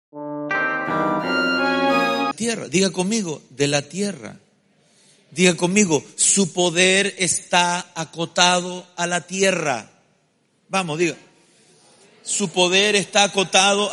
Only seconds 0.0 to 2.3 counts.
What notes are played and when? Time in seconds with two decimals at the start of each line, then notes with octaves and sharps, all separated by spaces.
0.14 D3
0.51 D#2 C4 G4
0.87 E2 G2 D#3 G3 D6
1.23 F2 F#3 F6
1.57 C#4 F#4 G#5
1.90 A#3 D#6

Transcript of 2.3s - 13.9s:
tierra. Diga conmigo, de la tierra. Diga conmigo, su poder está acotado a la tierra. Vamos, diga. Su poder está acotado